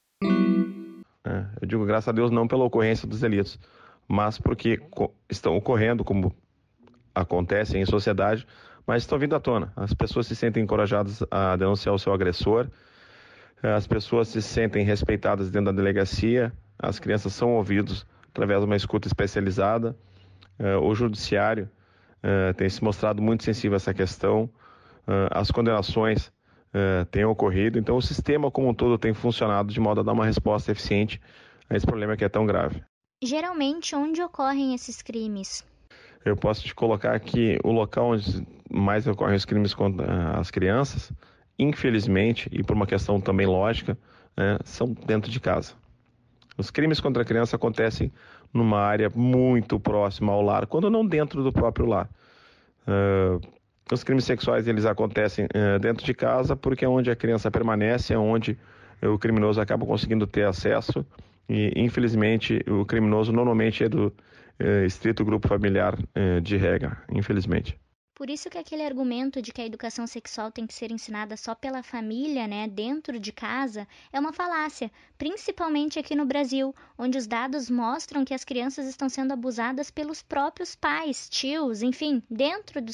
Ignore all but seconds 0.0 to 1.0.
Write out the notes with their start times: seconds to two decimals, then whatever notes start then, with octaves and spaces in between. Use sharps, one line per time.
0.22 G3
0.24 E4
0.27 F#3
0.30 B3